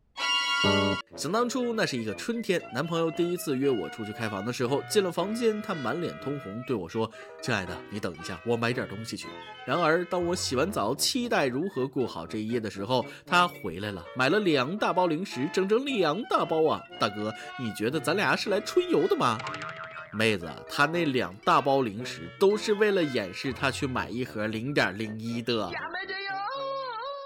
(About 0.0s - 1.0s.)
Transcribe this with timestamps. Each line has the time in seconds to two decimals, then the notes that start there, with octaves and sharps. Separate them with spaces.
0.16 B5 C#6 F6
0.64 G2 G#3 D4